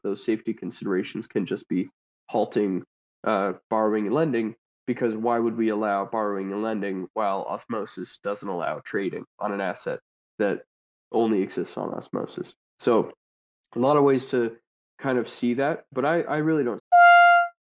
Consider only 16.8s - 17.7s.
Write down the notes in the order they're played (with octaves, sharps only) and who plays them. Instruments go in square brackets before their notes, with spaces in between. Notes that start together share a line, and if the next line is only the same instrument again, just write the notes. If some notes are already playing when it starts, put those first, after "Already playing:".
[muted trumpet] F5